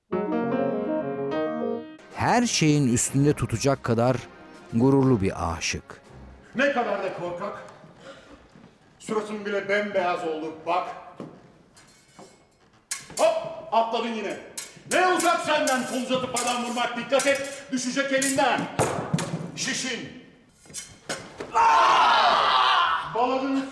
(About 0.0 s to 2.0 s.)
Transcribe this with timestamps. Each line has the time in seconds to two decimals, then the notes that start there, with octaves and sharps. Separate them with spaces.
0.12 F#3 G#3
0.27 A#3 D#4
0.43 C#3
0.51 C4
0.57 C#3
0.72 G#3
0.87 D#4
1.02 C#3
1.16 C#3
1.31 D#3 D#4
1.47 A#3
1.61 G#2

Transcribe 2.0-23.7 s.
her şeyin üstünde tutacak kadar gururlu bir aşık. ne kadar da korkak. Suratın bile bembeyaz oldu bak. Hop atladın yine. Ne uzak senden kol uzatıp adam vurmak dikkat et düşecek elinden. Şişin. Baladının